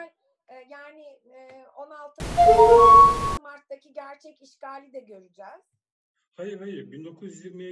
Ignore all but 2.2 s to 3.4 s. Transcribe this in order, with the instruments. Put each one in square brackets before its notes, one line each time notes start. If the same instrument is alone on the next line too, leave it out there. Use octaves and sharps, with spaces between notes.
[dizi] F5
A4
A#5
A#4
C#6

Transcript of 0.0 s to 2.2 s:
e, yani 16